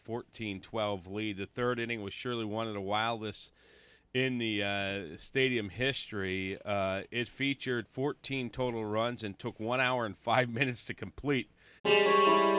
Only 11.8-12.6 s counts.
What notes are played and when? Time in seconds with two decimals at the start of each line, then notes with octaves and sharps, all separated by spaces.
11.85 G3 G#3
12.06 C#5
12.26 E4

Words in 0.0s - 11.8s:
14-12 lead. The third inning was surely one of the wildest in the uh, stadium history. Uh, it featured 14 total runs and took one hour and five minutes to complete.